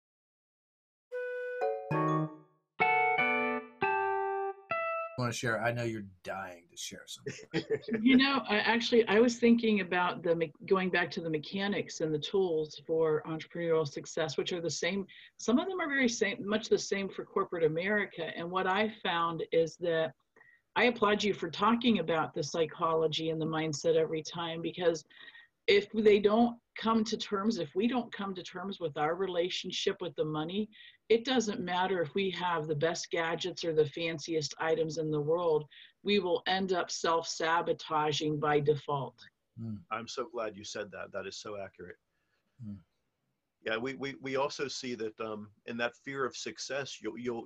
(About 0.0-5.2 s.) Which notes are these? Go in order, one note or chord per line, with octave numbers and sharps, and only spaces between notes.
B4
A4 C#5 F#5
D#3 D#4 F#4 D5 A5
D6
A4 A#4 F#5 A5
B3 A4 B4 D5 F#5
G4 A5
E5